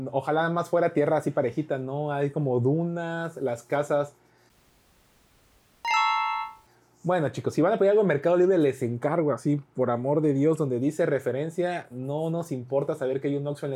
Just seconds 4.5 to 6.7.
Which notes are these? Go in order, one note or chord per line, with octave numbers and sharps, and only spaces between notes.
A5 A#5 C#6 E6 C7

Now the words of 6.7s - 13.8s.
Bueno, chicos, si van a pedir algo en Mercado Libre, les encargo así, por amor de Dios, donde dice referencia, no nos importa saber que hay un Oxxo en la